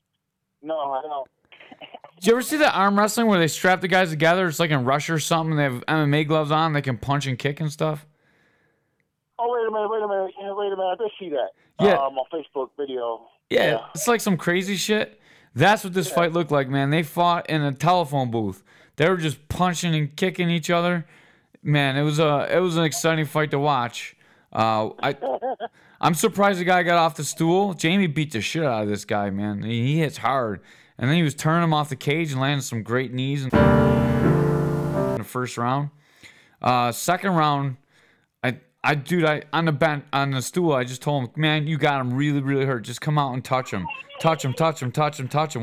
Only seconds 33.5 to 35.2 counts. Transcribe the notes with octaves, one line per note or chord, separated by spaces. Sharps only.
F1 D#2 D3 G3 A#3
G1 G2 D3 F3
C3 G3